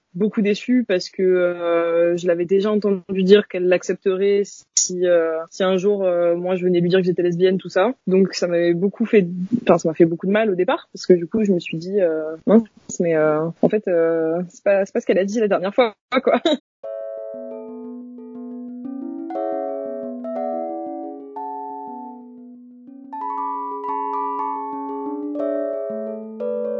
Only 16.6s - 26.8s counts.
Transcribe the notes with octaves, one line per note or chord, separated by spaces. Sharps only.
A4 C#5 E5
A4
A4
B3
A4
B3
B3
B3
A4
B3
B3
B3
C#4
E4
E4
F#5
G#4 C#5 E5
C#4
G#4
B3
B3
B3 E5
G#4 D5 F#5
E4
E4
C#4
G#4
G#4
C#4 F#5 A5
G#4
C#4
B3
A4
B3
B3
B3
B3
C#4
C#4
A5
G#4 B5
C#6
C#4 B5 D6
G#4
G#4
B5
C#4 A5 C#6
G#4
B5 D6
C#4
C#4 A5 C#6
G#4
C#4
G#4
D4
D4
D5
G#4 C#5 E5
G#4
G#4
A3
A4
A3
A4 B4 D5
A3
C#5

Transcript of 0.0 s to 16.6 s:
beaucoup déçu parce que je l'avais déjà entendu dire qu'elle l'accepterait si un jour moi je venais lui dire que j'étais lesbienne, tout ça. Donc ça m'avait beaucoup fait, enfin ça m'a fait beaucoup de mal au départ parce que du coup je me suis dit non mais en fait c'est pas c'est pas ce qu'elle a dit la dernière fois quoi.